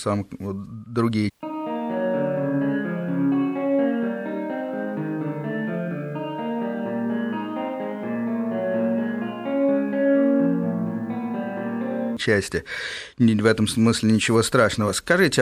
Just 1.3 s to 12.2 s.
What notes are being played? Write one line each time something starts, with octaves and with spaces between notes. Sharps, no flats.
D#4
A#3
F#3
D3
C#3
G#3
F3
C#3
F#4
C#4
A#3
G3
D#4
C4
G#3
D#3
D3
A3
F3
D3
D#4
A#3
G3
A#2
G#3
D#4
C4
G#3
A#2
A3
F#3
A#2
G#3
F4
C#4
G#3
C#4
A#3
F3
A2
A#2
B3
G3
A#2
C4